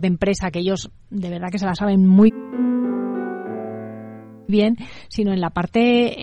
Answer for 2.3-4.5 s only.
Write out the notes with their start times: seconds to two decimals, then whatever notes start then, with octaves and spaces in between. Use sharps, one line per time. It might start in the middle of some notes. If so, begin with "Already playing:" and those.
Already playing: A3 C4
2.52 B3
2.84 G3
3.15 F#4
3.46 A2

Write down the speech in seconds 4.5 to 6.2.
bien sino en la parte